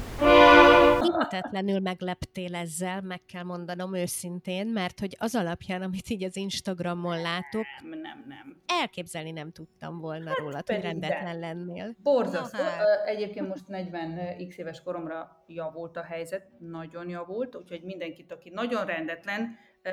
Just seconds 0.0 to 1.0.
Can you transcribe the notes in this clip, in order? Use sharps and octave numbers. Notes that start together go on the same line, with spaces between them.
D4 F4 B4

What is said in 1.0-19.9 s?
hihetetlenül megleptél ezzel, meg kell mondanom őszintén, mert hogy az alapján, amit így az Instagramon látok, nem, nem, nem. elképzelni nem tudtam volna hát rólad, hogy rendetlen de. lennél. Borzasztó. Hát. Egyébként most 40 x éves koromra javult a helyzet, nagyon javult, úgyhogy mindenkit, aki nagyon rendetlen,